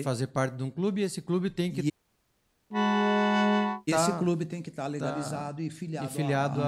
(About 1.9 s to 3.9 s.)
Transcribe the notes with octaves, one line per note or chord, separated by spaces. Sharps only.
G#3 F#4 A5 B5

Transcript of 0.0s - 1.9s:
fazer parte de um clube e esse clube tem que estar.